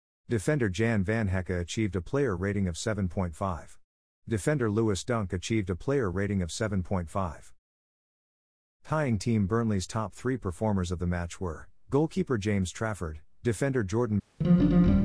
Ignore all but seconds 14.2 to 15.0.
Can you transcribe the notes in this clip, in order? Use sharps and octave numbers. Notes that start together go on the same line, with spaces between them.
E3 F3
F#1 D3 D4
F3
D1 F#2 G3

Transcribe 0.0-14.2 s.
Defender Jan van Hecke achieved a player rating of 7.5. Defender Lewis Dunk achieved a player rating of 7.5. Tying team Burnley's top three performers of the match were goalkeeper James Trafford, defender Jordan